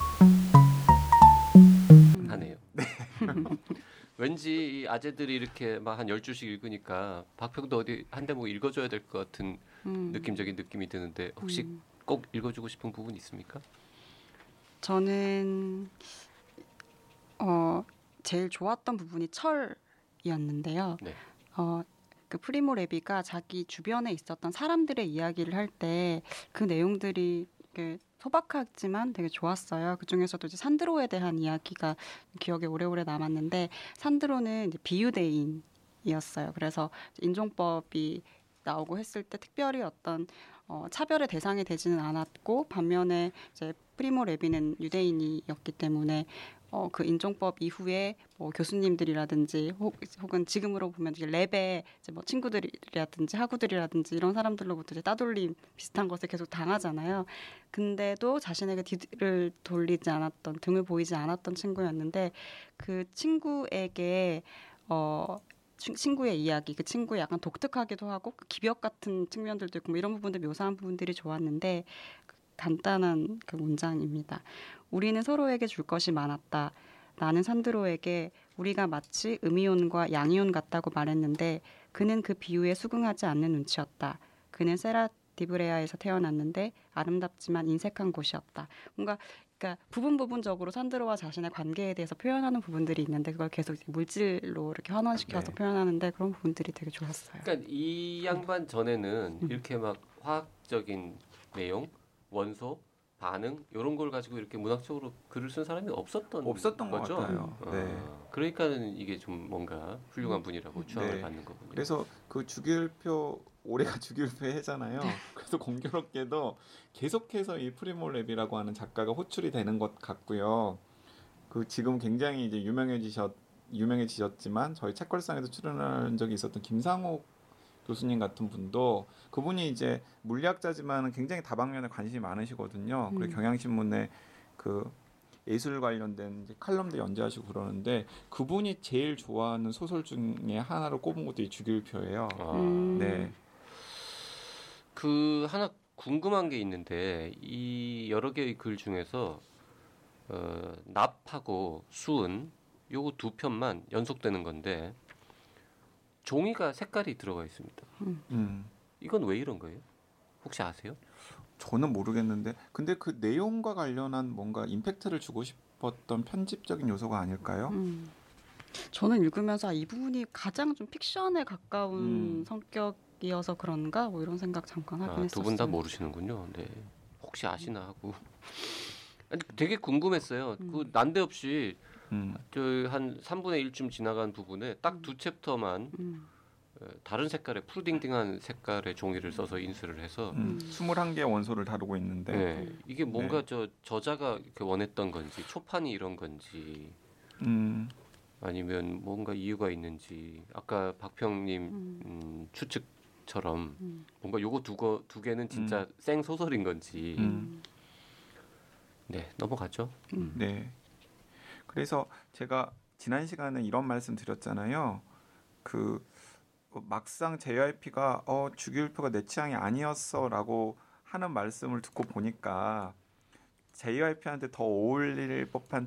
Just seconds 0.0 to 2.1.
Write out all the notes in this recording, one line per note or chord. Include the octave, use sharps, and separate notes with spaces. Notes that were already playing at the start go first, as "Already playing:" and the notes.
Already playing: D2 C#6
F#3
C#3 B5
D2 A#5
A#5
D2 A5
F#3
D#3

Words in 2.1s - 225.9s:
음. 하네요. 왠지 이 아재들이 이렇게 막한 10줄씩 읽으니까 박평도 어디 한 대목 읽어줘야 될것 같은 음. 느낌적인 느낌이 드는데 혹시 음. 꼭 읽어주고 싶은 부분 있습니까? 저는 어 제일 좋았던 부분이 철이었는데요. 네. 어, 그 프리모 레비가 자기 주변에 있었던 사람들의 이야기를 할때그 내용들이 이렇게 소박하지만 되게 좋았어요. 그 중에서도 이제 산드로에 대한 이야기가 기억에 오래오래 남았는데 산드로는 비유대인이었어요. 그래서 인종법이 나오고 했을 때 특별히 어떤 어, 차별의 대상이 되지는 않았고 반면에 이제 프리모 레비는 유대인이었기 때문에 어, 그 인종법 이후에 뭐 교수님들이라든지 혹, 혹은 지금으로 보면 이제 랩에 이제 뭐 친구들이라든지 학우들이라든지 이런 사람들로부터 이제 따돌림 비슷한 것을 계속 당하잖아요. 근데도 자신에게 뒤를 돌리지 않았던 등을 보이지 않았던 친구였는데 그 친구에게 어 친- 친구의 이야기, 그 친구의 약간 독특하기도 하고 그 기벽 같은 측면들도 있고 뭐 이런 부분들 묘사한 부분들이 좋았는데 그 간단한 그 문장입니다. 우리는 서로에게 줄 것이 많았다. 나는 산드로에게 우리가 마치 음이온과 양이온 같다고 말했는데 그는 그 비유에 수긍하지 않는 눈치였다. 그는 세라 디브레아에서 태어났는데 아름답지만 인색한 곳이었다. 뭔가 그러니까 부분 부분적으로 산드로와 자신의 관계에 대해서 표현하는 부분들이 있는데 그걸 계속 물질로 이렇게 환원시켜서 네. 표현하는데 그런 부분들이 되게 좋았어요. 그러니까 이 양반 전에는 음. 이렇게 막 화학적인 내용, 원소, 반응 이런 걸 가지고 이렇게 문학적으로 글을 쓴 사람이 없었던 없었던 것 거죠. 같아요. 어, 네. 그러니까는 이게 좀 뭔가 훌륭한 분이라고 추앙을 네. 받는 거군요. 그래서 그 주기율표 올해가 주기율표 해잖아요. 그래서 공교롭게도 계속해서 이 프리모 레비라고 하는 작가가 호출이 되는 것 같고요. 그 지금 굉장히 이제 유명해지셨 유명해지셨지만 저희 책걸상에도 출연한 적이 있었던 김상옥 교수님 같은 분도 그분이 이제 물리학자지만 굉장히 다방면에 관심이 많으시거든요. 음. 그리고 경향신문에 그 예술 관련된 이제 칼럼도 연재하시고 그러는데 그분이 제일 좋아하는 소설 중에 하나로 꼽은 것도 이 주기율표예요. 아, 음. 네. 그 하나 궁금한 게 있는데 이 여러 개의 글 중에서 어, 납하고 수은 요거 두 편만 연속되는 건데 종이가 색깔이 들어가 있습니다. 음. 이건 왜 이런 거예요? 혹시 아세요? 저는 모르겠는데 근데 그 내용과 관련한 뭔가 임팩트를 주고 싶었던 편집적인 요소가 아닐까요? 음. 저는 읽으면서 아, 이 부분이 가장 좀 픽션에 가까운 음. 성격이어서 그런가 뭐 이런 생각 잠깐 하긴 아, 했었어요. 두분 다 모르시는군요. 네. 혹시 아시나 하고. 아니, 되게 궁금했어요. 음. 그 난데없이 음. 저한 3분의 1쯤 지나간 부분에 딱두 챕터만 음. 어, 다른 색깔의 푸르딩딩한 색깔의 종이를 써서 인쇄를 해서 음. 21개의 원소를 다루고 있는데 네. 이게 뭔가 네. 저 저자가 원했던 건지 초판이 이런 건지 음. 아니면 뭔가 이유가 있는지 아까 박평님 음. 음, 추측처럼 음. 뭔가 요거 두거두 개는 진짜 생 소설인 건지 음. 네 넘어가죠. 음. 네. 그래서 제가 지난 시간에 이런 말씀 드렸잖아요. 그 어, 막상 JYP가 어 주기율표가 내 취향이 아니었어라고 하는 말씀을 듣고 보니까 JYP한테 더 어울릴 법한